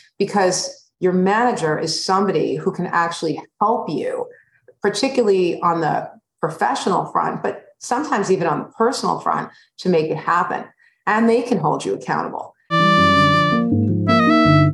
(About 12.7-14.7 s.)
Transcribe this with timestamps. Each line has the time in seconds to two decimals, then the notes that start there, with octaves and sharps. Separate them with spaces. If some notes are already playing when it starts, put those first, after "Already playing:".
Already playing: E3 D5
12.79 G3
12.97 F#2
13.15 D3
13.33 F3
13.52 A#3
13.71 G#2
13.89 F3
14.08 A#3 E5
14.20 D#5
14.27 D#4 E5
14.45 G1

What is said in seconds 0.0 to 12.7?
because your manager is somebody who can actually help you, particularly on the professional front, but sometimes even on the personal front to make it happen. And they can hold you accountable.